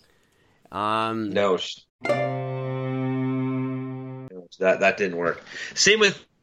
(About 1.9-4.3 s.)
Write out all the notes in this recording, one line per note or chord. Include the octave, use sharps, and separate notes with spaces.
C3 C4 D5 F5